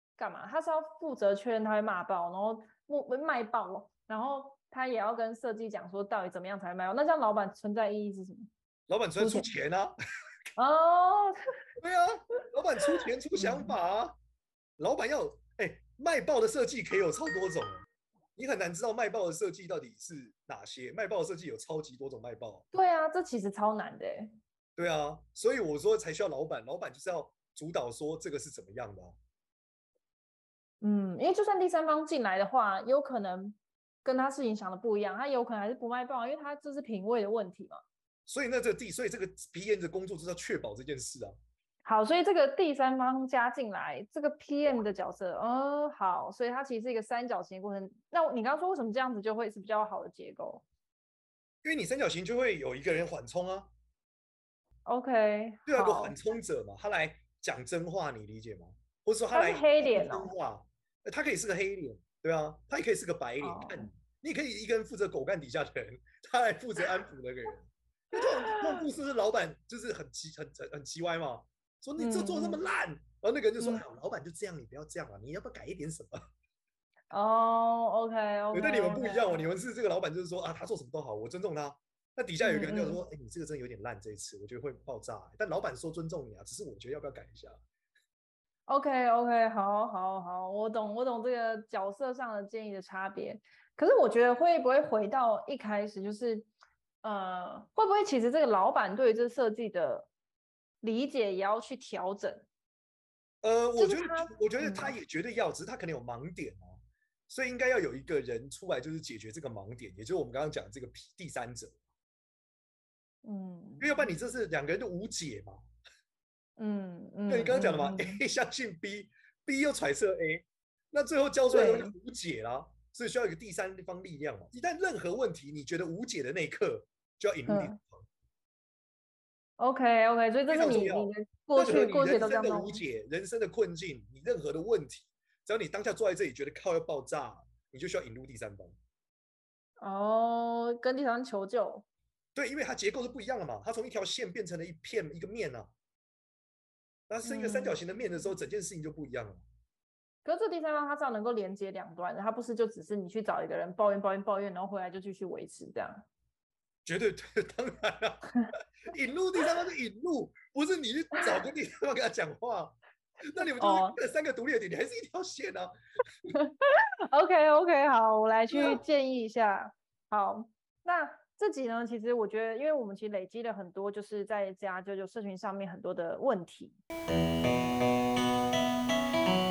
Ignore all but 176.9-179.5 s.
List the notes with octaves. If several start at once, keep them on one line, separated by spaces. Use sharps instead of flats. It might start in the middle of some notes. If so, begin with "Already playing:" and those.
Already playing: E4
E2
B2
B2
B3 F#4
B3 E5
C#4 E5
E4
F#3